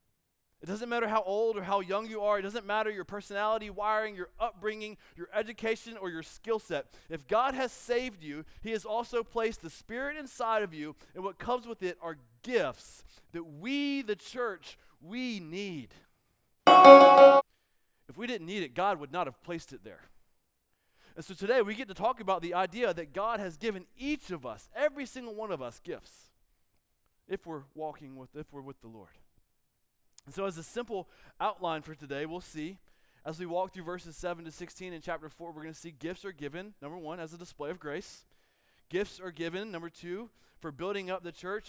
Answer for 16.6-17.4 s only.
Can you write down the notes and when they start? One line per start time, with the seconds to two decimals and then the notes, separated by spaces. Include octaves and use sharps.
16.67 F#4
16.84 C#4
17.01 F#4
17.17 C#4